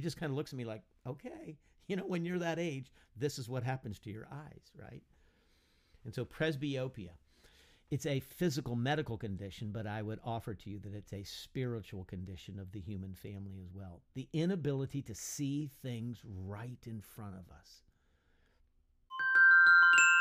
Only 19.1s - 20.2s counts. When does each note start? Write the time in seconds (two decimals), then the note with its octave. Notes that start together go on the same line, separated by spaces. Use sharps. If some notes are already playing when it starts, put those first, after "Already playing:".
Already playing: C6
19.19 G6
19.35 F6 G6
19.51 F6
19.67 F6
19.83 C6
19.93 F7
19.98 C6 E7